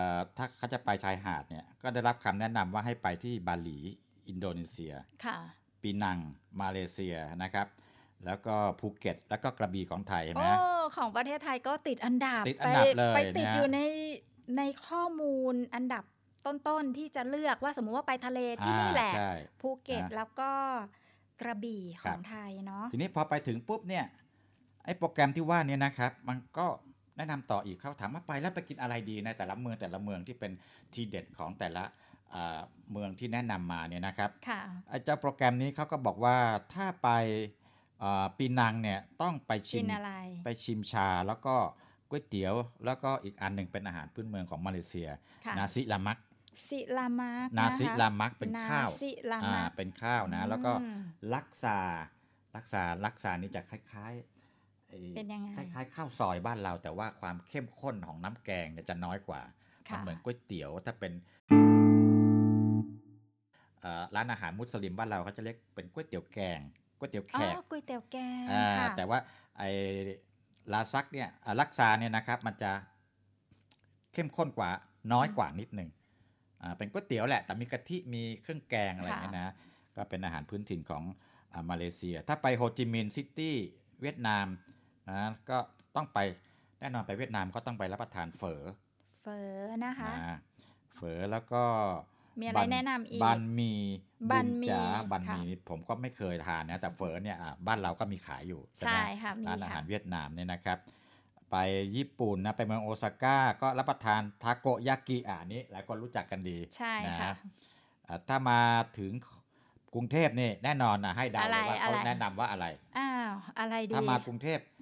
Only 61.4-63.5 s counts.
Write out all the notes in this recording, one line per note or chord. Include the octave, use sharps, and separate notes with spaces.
A2 D4 A4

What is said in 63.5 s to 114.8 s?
เอ่อร้านอาหารมุสลิมบ้านเราเขาจะเรียกเป็นก๋วยเตี๋ยวแกงก๋วยเตี๋ยวแขอ๋อกก๋วยเตี๋ยวแกงอ่าค่ะแต่ว่าไอ้ลาซักเนี่ยอ่าลักซาเนี่ยนะครับมันจะเข้มข้นกว่าน้อยกว่านิดหนึ่งอ่าเป็นก๋วยเตี๋ยวแหละ แต่มีกะทิมีเครื่องแกงอะไรอย่างเงี้ยนะก็เป็นอาหารพื้นถิ่นของอามาเลเซีย ถ้าไปโฮจิมินห์ซิตี้เวียดนามนะก็ต้องไปแน่นอนไปเวียดนามก็ต้องไปรับประทานเฝอเฝอนะคะนะเฝอแล้วก็มีอะไรบัแนะนำอีกบันมีบั๋นหมี่จ๋าบั๋นค่ะมีนี่ผมก็ไม่เคยทานนะแต่เฝอเนี่ยอะบ้านเราก็มีขายอยู่ใช่ไหมใช่ค่ะมีร้านอาหารค่ะเวียดนามเนี่ยนะครับไปญี่ปุ่นนะไปเมืองโอซาก้าก็รับประทานทาโกยากิอ่านี้หลายคนรู้จักกันดีใช่นะค่ะอะถ้ามาถึงกรุงเทพนี่แน่นอนนะให้เดาอะไรเลยว่าเขาอะไรแนะนำว่าอะไรอ้าวอะไรดีถ้ามากรุงเทพ